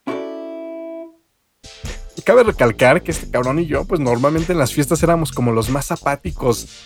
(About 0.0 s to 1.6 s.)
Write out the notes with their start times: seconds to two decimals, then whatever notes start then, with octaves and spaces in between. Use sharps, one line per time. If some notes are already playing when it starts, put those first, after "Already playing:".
0.07 C#4 E4 F#4 G4 A4 D5